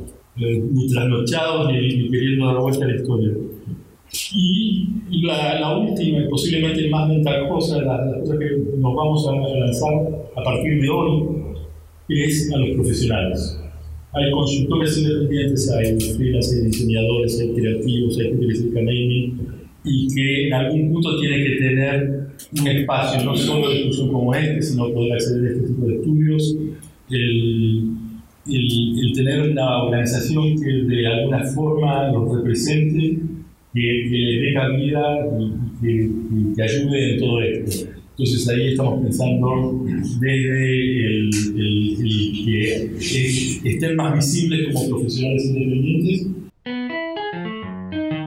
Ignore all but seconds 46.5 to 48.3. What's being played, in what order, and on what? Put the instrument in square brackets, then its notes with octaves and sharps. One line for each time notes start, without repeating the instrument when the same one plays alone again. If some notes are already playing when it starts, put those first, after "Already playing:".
[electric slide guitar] B3
E4
G#4
F3
A3
F#2
D#4
D#3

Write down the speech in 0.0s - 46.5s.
eh, ni trasnochados ni, queriendo dar vuelta a la historia. Y, la, la, última y posiblemente más ventajosa de las, cosas que nos vamos a lanzar a partir de hoy es a los profesionales. Hay consultores independientes, hay freelance, hay diseñadores, hay creativos, hay gente que se y que en algún punto tiene que tener un espacio, no solo de discusión como este, sino poder acceder a este tipo de estudios, el, el, tener una organización que de alguna forma los represente, que, que le dé cabida y que, que, ayude en todo esto. Entonces ahí estamos pensando desde el, el, que estén más visibles como profesionales independientes